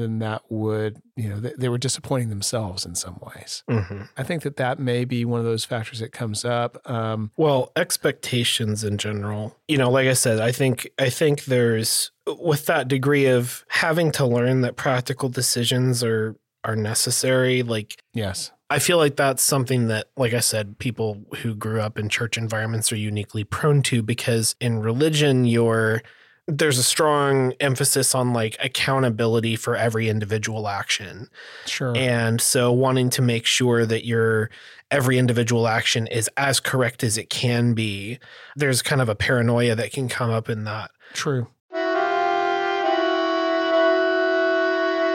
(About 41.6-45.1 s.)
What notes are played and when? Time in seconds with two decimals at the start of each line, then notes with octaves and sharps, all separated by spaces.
41.73 E4 F#4
41.95 F4 G4
42.83 E4 F#4
43.72 E4 F#4